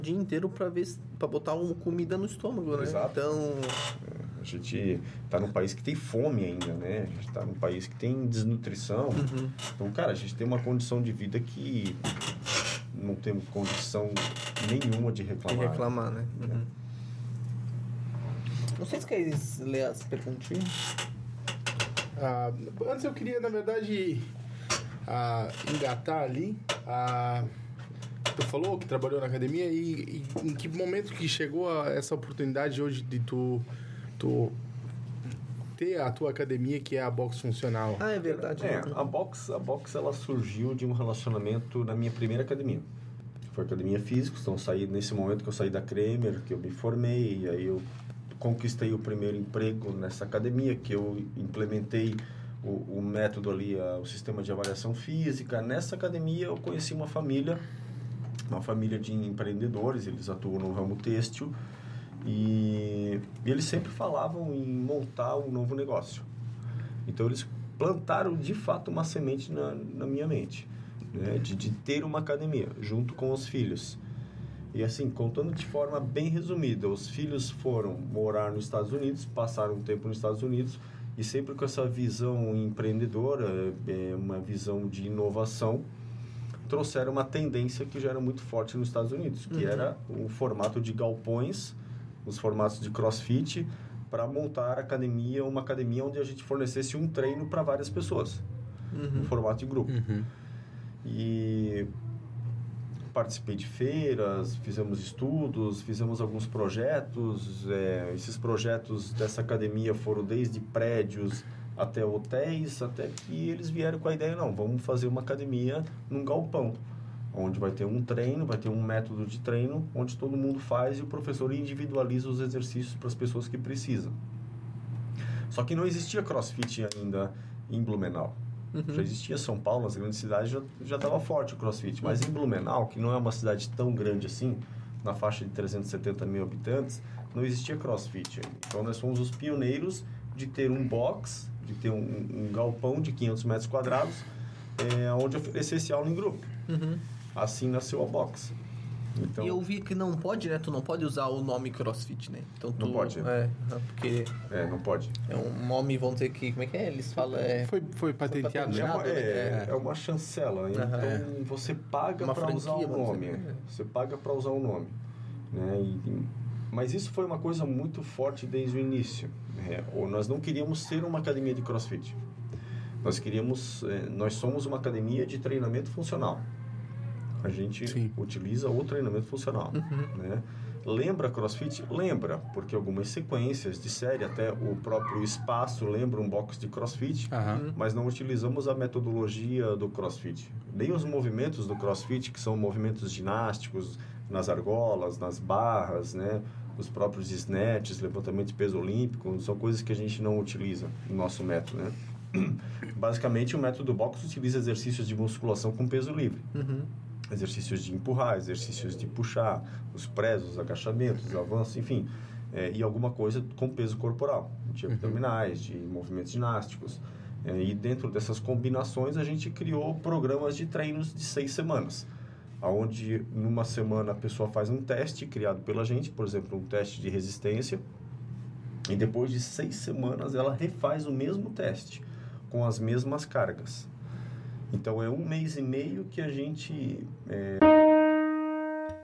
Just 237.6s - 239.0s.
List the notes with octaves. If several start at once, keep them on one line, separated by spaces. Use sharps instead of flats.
D#4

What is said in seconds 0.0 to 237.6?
o dia inteiro pra ver pra botar uma comida no estômago, né? Exato. Então, A gente está num país que tem fome ainda, né? A gente está num país que tem desnutrição. Uhum. Então, cara, a gente tem uma condição de vida que não temos condição nenhuma de de reclamar. reclamar, né? Uhum. Não sei se queres ler as perguntinhas. Ah, antes eu queria, na verdade, ah, engatar ali. ah, tu falou que trabalhou na academia e, e em que momento que chegou a essa oportunidade hoje de tu, tu ter a tua academia que é a box funcional? Ah, é verdade. É, a box, a box ela surgiu de um relacionamento na minha primeira academia. Foi academia física, então eu saí nesse momento que eu saí da Kremer, que eu me formei, e aí eu conquistei o primeiro emprego nessa academia, que eu implementei o, o método ali, a- o sistema de avaliação física. Nessa academia eu conheci uma família, uma família de empreendedores, eles atuam no ramo têxtil, e, e eles sempre falavam em montar um novo negócio. Então eles plantaram de fato uma semente na, na minha mente, né? de, de ter uma academia junto com os filhos. E assim, contando de forma bem resumida, os filhos foram morar nos Estados Unidos, passaram um tempo nos Estados Unidos e sempre com essa visão empreendedora, é, uma visão de inovação, trouxeram uma tendência que já era muito forte nos Estados Unidos, que Uhum. era o formato de galpões, os formatos de crossfit, para montar academia, uma academia onde a gente fornecesse um treino para várias pessoas, no Uhum. formato de grupo. Uhum. E participei de feiras, fizemos estudos, fizemos alguns projetos. é, esses projetos dessa academia foram desde prédios até hotéis, até que eles vieram com a ideia, não, vamos fazer uma academia num galpão, onde vai ter um treino, vai ter um método de treino, onde todo mundo faz e o professor individualiza os exercícios para as pessoas que precisam. Só que não existia crossfit ainda em Blumenau. Já existia São Paulo, nas grandes cidades já já estava forte o CrossFit, mas em Blumenau, que não é uma cidade tão grande assim, na faixa de 370 mil habitantes, não existia CrossFit. Então nós fomos os pioneiros de ter um box, de ter um, um galpão de 500 metros quadrados, é, onde oferecesse aula em grupo. Uhum. Assim nasceu a box. Então, E eu vi que não pode, né? Tu não pode usar o nome CrossFit, né? Então tu, Não pode. É, porque é, não pode. é um nome, vamos dizer que. Como é que é? Eles falam. É, Foi, foi patenteado patenteado. já? É uma, é, é. é uma chancela, então Aham. você paga para usar o nome. dizer. Você paga para usar o nome. Né? E- mas isso foi uma coisa muito forte desde o início. né? Ou nós não queríamos ser uma academia de CrossFit. Nós queríamos, nós somos uma academia de treinamento funcional. A gente Sim. utiliza o treinamento funcional. Né? Lembra CrossFit? Lembra, porque algumas sequências de série, até o próprio espaço lembra um box de CrossFit Aham. mas não utilizamos a metodologia do CrossFit. Nem os movimentos do CrossFit, que são movimentos ginásticos nas argolas, nas barras, né? Os próprios snatches, levantamento de peso olímpico, são coisas que a gente não utiliza no nosso método, né? Basicamente, o método box utiliza exercícios de musculação com peso livre. Exercícios de empurrar, exercícios de puxar, os press, os agachamentos, os avanços, enfim. é, e alguma coisa com peso corporal, de abdominais, de movimentos ginásticos. É, e dentro dessas combinações, a gente criou programas de treinos de seis semanas. Onde numa semana a pessoa faz um teste criado pela gente, por exemplo, um teste de resistência, e depois de seis semanas ela refaz o mesmo teste com as mesmas cargas. Então é um mês e meio que a gente, é,